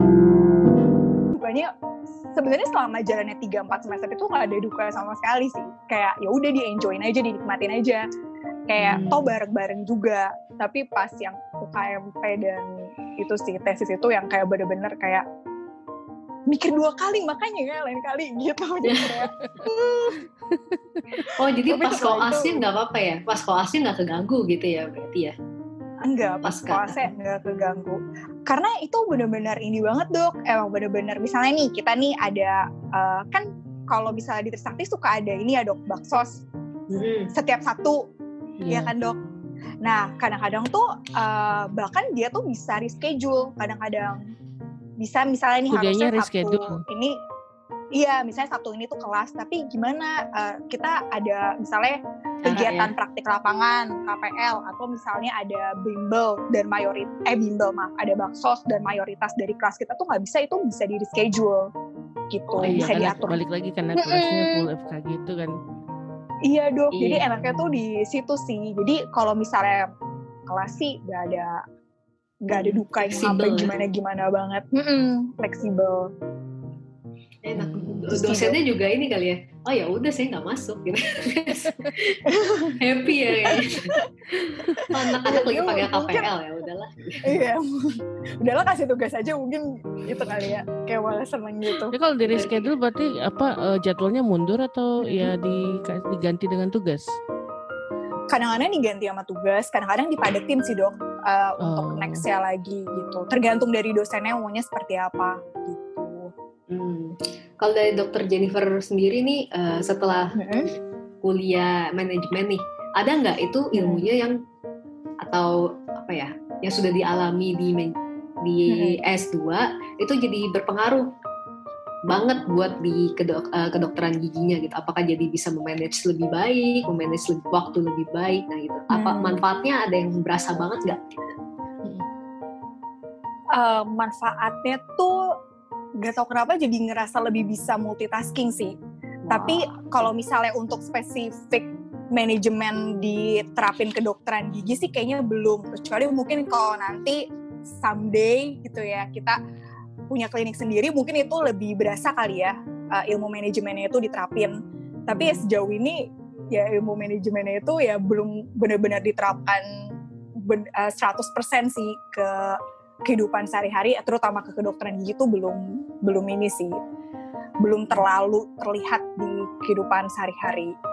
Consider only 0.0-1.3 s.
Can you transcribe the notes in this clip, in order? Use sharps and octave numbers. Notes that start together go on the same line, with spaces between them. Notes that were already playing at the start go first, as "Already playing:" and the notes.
Already playing: C2 C3 F3 C4
G2 D#3 B3